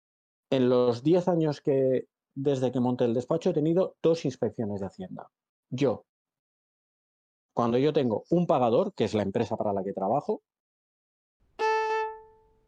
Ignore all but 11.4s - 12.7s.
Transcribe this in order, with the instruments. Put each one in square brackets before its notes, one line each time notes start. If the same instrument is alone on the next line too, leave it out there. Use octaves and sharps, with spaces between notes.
[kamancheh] A4